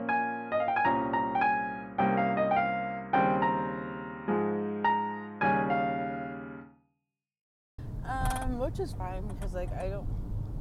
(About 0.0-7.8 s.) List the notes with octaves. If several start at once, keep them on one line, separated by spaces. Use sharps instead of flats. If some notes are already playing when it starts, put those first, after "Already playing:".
Already playing: A#2 F3 A#3 C#4
G#5
D#5
F5
G5
G#5
C2 A#2 G3 C#4 A#5
A#5
G5
G#5
C2 C3 G3 A#3 C#4 G5
F5
D#5
G5
F5
D#2 C#3 G3 C4 G5
A#5
G#2 F3 G#3
A#5
D#2 C#3 G3 C#4 G#5
F5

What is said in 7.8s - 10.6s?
Um, which is fine because like I don't